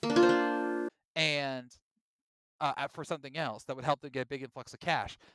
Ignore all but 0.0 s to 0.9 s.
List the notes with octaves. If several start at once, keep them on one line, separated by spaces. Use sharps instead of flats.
A#3
D4
F4
C5
D4